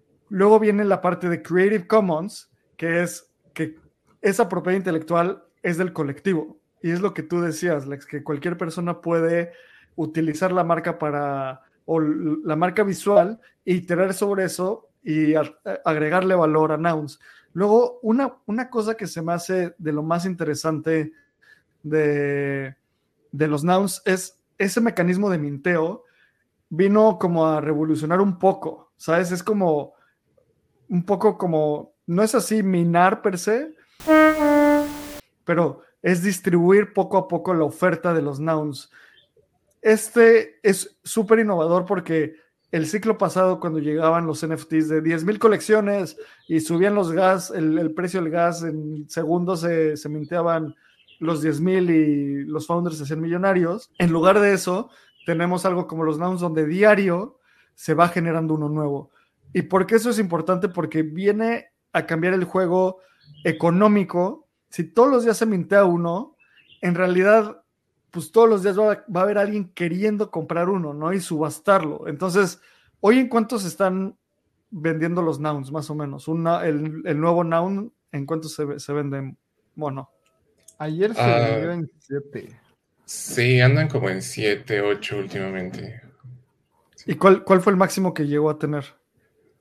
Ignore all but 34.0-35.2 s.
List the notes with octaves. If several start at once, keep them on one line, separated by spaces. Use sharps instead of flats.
D#4
D4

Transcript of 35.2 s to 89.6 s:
pero es distribuir poco a poco la oferta de los nouns. Este es súper innovador porque el ciclo pasado, cuando llegaban los NFTs de 10.000 colecciones y subían los gas, el, precio del gas en segundos se, se minteaban los 10.000 y los founders se hacían millonarios. En lugar de eso, tenemos algo como los nouns donde diario se va generando uno nuevo. ¿Y por qué eso es importante? Porque viene a cambiar el juego económico. Si todos los días se mintea uno, en realidad pues todos los días va, a haber alguien queriendo comprar uno, ¿no? Y subastarlo. Entonces, hoy en cuánto se están vendiendo los nouns, más o menos. el, nuevo noun, ¿en cuánto se, se vende? Bueno. Ayer se ah, vendió en 7. Sí, andan como en 7, 8 últimamente. ¿Y cuál, cuál fue el máximo que llegó a tener?